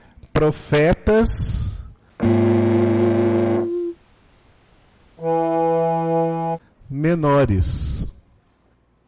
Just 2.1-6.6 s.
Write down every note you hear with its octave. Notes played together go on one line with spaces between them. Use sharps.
G#2 A#3 F4
E3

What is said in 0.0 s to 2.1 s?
profetas